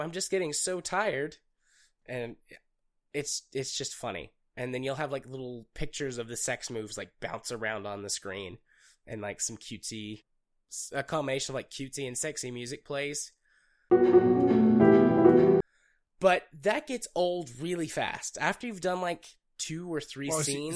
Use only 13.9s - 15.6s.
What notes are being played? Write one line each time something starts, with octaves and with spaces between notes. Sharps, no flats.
B3 F#4
F#3
F#4
B2
C#4
A3
B2
E3 E4 G4
B3
E3
E4
B3 F#4
G3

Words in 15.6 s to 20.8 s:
But that gets old really fast. After you've done like two or three well, scenes.